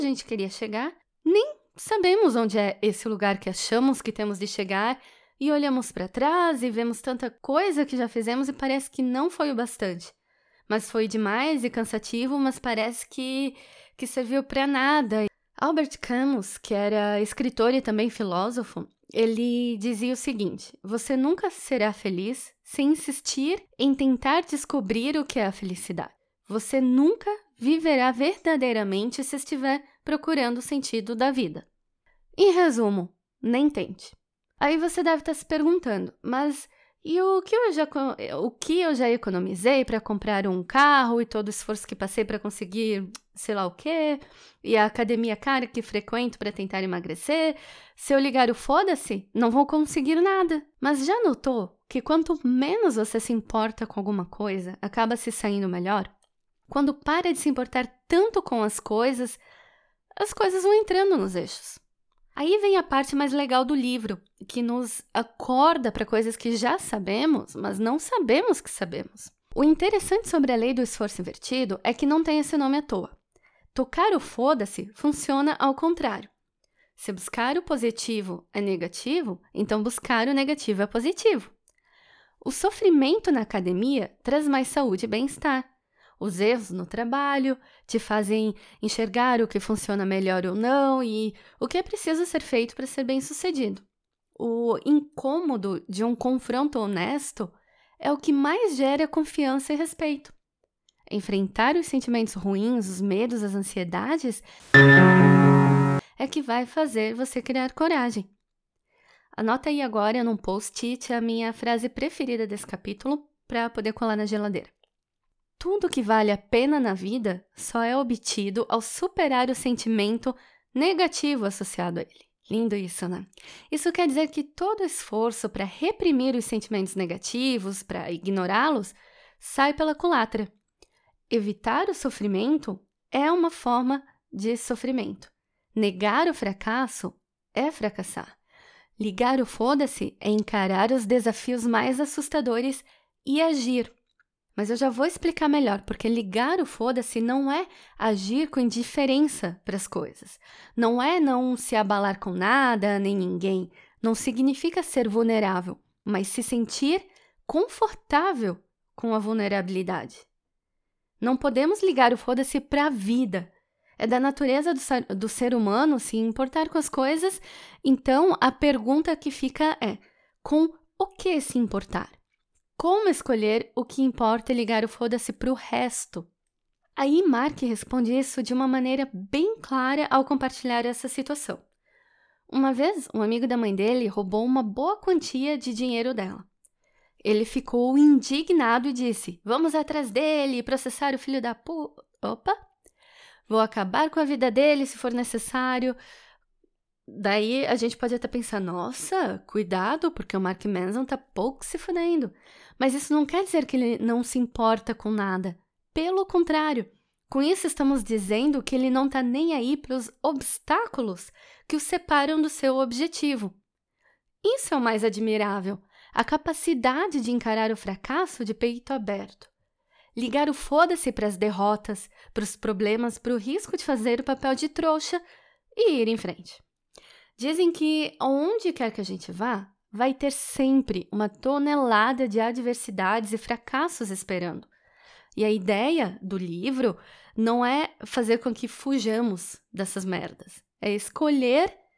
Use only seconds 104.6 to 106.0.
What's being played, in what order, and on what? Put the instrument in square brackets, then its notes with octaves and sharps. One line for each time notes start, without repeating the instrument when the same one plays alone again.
[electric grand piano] C#3 A6
F#3
C#3
C#3
C#3